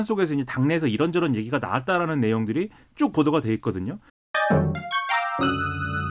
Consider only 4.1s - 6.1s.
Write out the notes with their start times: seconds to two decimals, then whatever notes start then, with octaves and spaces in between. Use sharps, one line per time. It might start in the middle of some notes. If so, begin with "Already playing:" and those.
4.34 D5 D#5 G#5 G6 A6
4.50 F2 D3 D#3 F#3 G3 A3
4.75 F5
4.91 C#6 G6
5.09 F5 G5 A#5 D6 E6
5.38 C#2 F#2 D3 D#6 E6 F#6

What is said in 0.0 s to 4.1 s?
속에서 이제 당내에서 이런저런 얘기가 나왔다라는 내용들이 쭉 보도가 돼 있거든요.